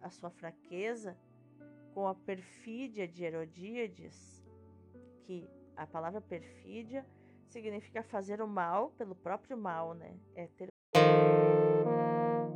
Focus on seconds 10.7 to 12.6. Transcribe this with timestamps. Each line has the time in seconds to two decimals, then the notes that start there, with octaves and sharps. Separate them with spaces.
10.95 D#3 F3 A4
11.85 A#3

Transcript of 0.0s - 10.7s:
a sua fraqueza, com a perfídia de Herodíades, que a palavra perfídia significa fazer o mal pelo próprio mal, né? É ter